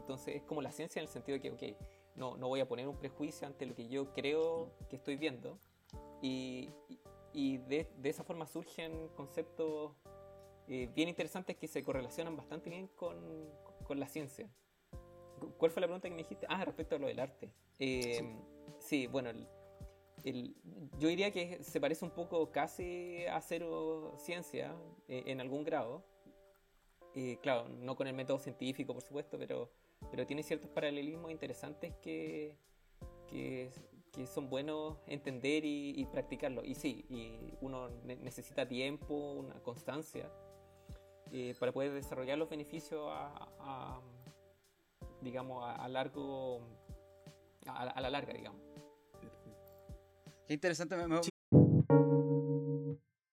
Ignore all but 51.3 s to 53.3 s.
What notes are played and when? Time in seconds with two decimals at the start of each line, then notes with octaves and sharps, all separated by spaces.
51.52 G2 B2 D3 E3
51.90 D3 C#4 A#4